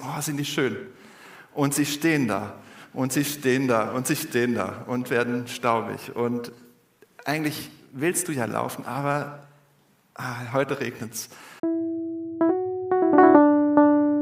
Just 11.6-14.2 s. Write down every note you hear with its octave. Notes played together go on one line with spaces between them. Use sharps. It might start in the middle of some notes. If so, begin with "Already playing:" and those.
E4
E4
F#4
F#4
E4
D4
F#4
E4
D4
D4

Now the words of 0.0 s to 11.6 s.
oh, sind die schön. Und sie stehen da und sie stehen da und sie stehen da und werden staubig. Und eigentlich willst du ja laufen, aber ah, heute regnet es